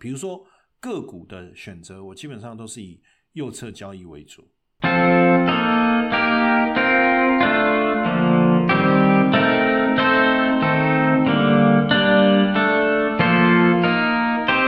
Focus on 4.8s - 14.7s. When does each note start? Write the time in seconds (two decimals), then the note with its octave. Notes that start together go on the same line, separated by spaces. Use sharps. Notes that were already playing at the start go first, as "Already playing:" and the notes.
4.84 F3 C4 F4 A4
5.48 A#3 D#4 A4
6.12 A#3 D#4 G4 A#4
6.76 C4 F4 A#4
7.41 A3 D4 F4
8.05 D3 F3 A#3
8.69 D#3 G3 C4 G4
9.34 A3 C4 D#4 A#4
9.98 A3 C4 D#4 A4 C5
10.62 D#3 A3 C4 D#4 A4
11.27 D3 G3 A#3
11.91 G3 A#3 D4
12.55 A3 D4 A4
13.19 F3 A#3 F4 A4 C5
13.84 A#3 D#4 A#4
14.48 C4 G4 C5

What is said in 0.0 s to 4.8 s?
比如说个股的选择，我基本上都是以右侧交易为主，